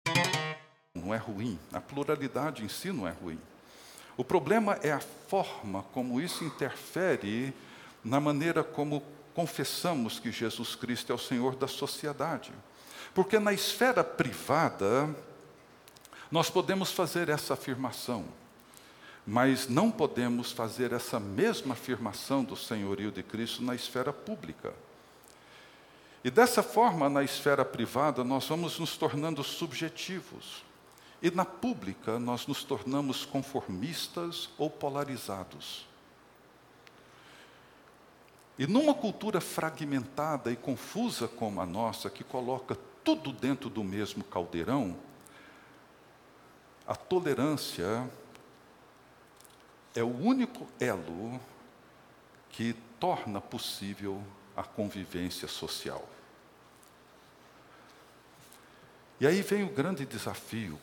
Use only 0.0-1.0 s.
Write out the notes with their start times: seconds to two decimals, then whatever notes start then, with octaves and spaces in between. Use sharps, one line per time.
0.06 E3
0.15 F3
0.24 F#3
0.33 D#3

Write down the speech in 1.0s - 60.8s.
não é ruim. A pluralidade em si não é ruim. O problema é a forma como isso interfere na maneira como confessamos que Jesus Cristo é o Senhor da sociedade. Porque na esfera privada, nós podemos fazer essa afirmação, mas não podemos fazer essa mesma afirmação do senhorio de Cristo na esfera pública. E dessa forma, na esfera privada, nós vamos nos tornando subjetivos. E na pública, nós nos tornamos conformistas ou polarizados. E numa cultura fragmentada e confusa como a nossa, que coloca tudo dentro do mesmo caldeirão, a tolerância é o único elo que torna possível a convivência social. E aí vem o grande desafio,